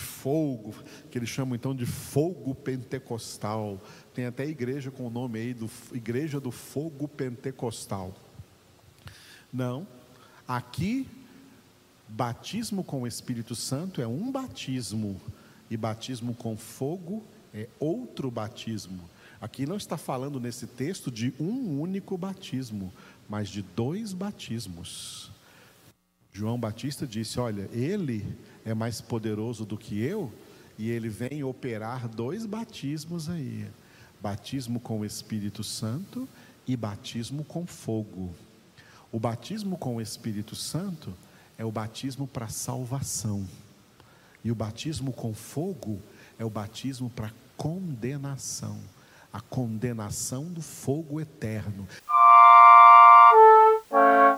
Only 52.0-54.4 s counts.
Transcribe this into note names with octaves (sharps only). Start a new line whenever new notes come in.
F5 A#5 C6 D6
A4
A3 C#4 C#5 F5 G5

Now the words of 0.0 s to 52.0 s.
fogo, que eles chamam então de fogo pentecostal. Tem até igreja com o nome aí do Igreja do Fogo Pentecostal. Não. Aqui batismo com o Espírito Santo é um batismo e batismo com fogo é outro batismo. Aqui não está falando nesse texto de um único batismo, mas de dois batismos. João Batista disse: Olha, ele é mais poderoso do que eu, e ele vem operar dois batismos aí batismo com o Espírito Santo e batismo com fogo. O batismo com o Espírito Santo é o batismo para salvação, e o batismo com fogo é o batismo para condenação a condenação do fogo eterno.